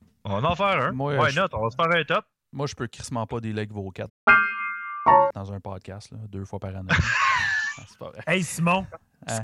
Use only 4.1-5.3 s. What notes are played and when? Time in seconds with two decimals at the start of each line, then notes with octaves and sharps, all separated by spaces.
4.27 D6 F6 G6 C7 D#7
5.06 C#5 A5 A#5 C#6